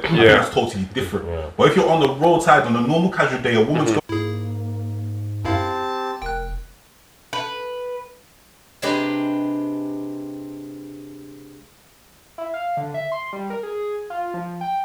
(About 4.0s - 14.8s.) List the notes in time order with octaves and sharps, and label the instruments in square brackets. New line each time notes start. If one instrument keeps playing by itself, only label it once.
[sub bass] G#2 [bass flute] A#3 [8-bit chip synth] E4 G#4
[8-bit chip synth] F#2 E4 F5 [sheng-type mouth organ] C4 A5 [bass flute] G4
[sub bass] F1 [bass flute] A#4 [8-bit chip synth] G5 F#6
[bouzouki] B4
[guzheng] C3 G#3 D4 G4 B4 A#5
[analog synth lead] E4
F5
D3
E5
C6
G3
A#4
G#4
F4
F3
G5